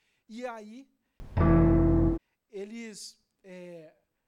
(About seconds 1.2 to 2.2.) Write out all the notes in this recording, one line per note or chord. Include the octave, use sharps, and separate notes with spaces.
F1 E3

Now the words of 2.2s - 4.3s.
eles é,